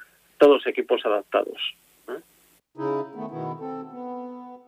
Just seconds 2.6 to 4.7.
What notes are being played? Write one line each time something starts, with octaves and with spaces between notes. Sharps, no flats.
C#3 D#4 E4
D#3 A3 B3
B2 D#3 B3 E4
C4 A4
B3